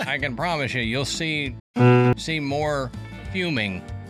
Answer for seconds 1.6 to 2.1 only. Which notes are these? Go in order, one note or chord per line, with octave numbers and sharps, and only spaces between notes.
B2